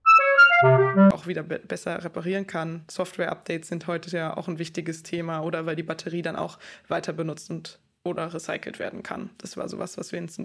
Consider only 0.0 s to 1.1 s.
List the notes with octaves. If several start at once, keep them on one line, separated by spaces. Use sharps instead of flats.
E6
C#5
F6
F5
C3
G4
G3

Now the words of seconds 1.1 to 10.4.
auch wieder be besser reparieren kann. Software-Updates sind heute ja auch ein wichtiges Thema oder weil die Batterie dann auch weiter benutzt und oder recycelt werden kann. Das war sowas, was wir uns in